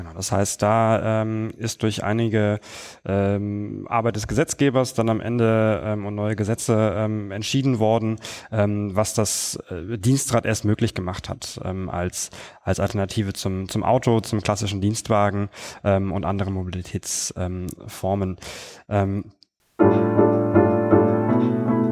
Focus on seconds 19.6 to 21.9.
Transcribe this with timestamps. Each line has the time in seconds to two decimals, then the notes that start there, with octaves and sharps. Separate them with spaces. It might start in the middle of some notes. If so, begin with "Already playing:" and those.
19.79 A2 G3 D4 F4 A4
20.16 A2 G3 D4 F4 A4
20.54 A2 G3 D4 F4 A4
20.91 A2 G3 D4 F4 A4
21.28 B2 A3 E4
21.66 B2 A3 E4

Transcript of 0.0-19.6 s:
Genau, das heißt, da ähm, ist durch einige ähm, Arbeit des Gesetzgebers dann am Ende ähm, und neue Gesetze ähm, entschieden worden, ähm, was das äh, Dienstrad erst möglich gemacht hat ähm, als als Alternative zum zum Auto, zum klassischen Dienstwagen ähm, und anderen Mobilitätsformen. Ähm,